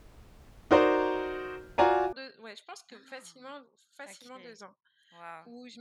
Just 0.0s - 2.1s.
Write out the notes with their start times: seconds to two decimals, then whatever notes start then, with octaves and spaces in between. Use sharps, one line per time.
0.71 D#4 F#4 A#4 C5 D5
1.78 F4 F#4 D5 G#5 A#5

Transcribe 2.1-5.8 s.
2. ouais, je pense que Ah, facilement facilement. 2 ans, où je